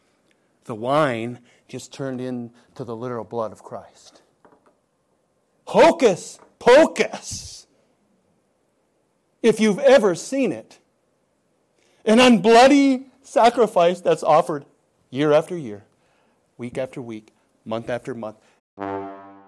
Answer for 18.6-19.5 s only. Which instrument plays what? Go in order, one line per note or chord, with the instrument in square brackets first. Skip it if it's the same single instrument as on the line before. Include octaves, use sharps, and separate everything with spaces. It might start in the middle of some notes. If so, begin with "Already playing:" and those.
[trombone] G2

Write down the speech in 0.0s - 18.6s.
The wine just turned into the literal blood of Christ. Hocus pocus! If you've ever seen it. An unbloody sacrifice that's offered year after year, week after week, month after month,